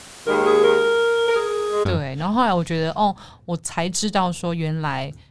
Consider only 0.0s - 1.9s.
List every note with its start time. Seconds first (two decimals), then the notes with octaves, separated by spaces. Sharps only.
0.25 D#2 D#3 G#3 A#4
0.44 G#4
0.62 A#4
1.27 A#4
1.34 G#4
1.70 G#3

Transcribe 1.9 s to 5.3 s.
对，然后后来我觉得，哦，我才知道说，原来